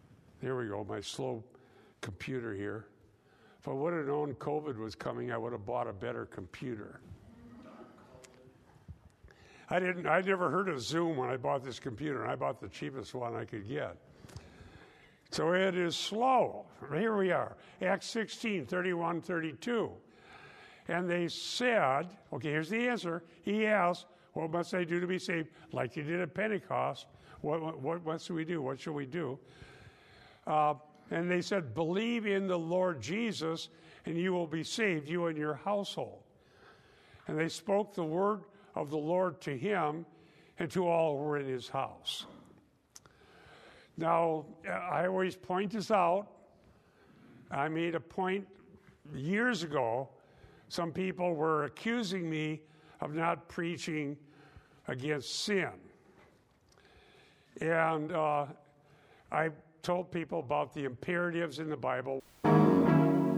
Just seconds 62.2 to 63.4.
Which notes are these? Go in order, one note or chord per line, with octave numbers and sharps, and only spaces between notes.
G#2 D#3 A#3 C#4 E4
F#2
E2
F#2 D#3 A#3 C#4 E4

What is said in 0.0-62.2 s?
there we go, my slow computer here. If I would have known COVID was coming, I would have bought a better computer. I didn't. I never heard of Zoom when I bought this computer, and I bought the cheapest one I could get. So it is slow. Here we are, Acts 16, 31, 32. And they said, okay, here's the answer. He asked, What must I do to be saved? Like you did at Pentecost. What, what, what must we do? What shall we do? Uh, and they said, Believe in the Lord Jesus, and you will be saved, you and your household. And they spoke the word of the Lord to him and to all who were in his house. Now, I always point this out. I made a point years ago. Some people were accusing me of not preaching against sin. And uh, I told people about the imperatives in the Bible,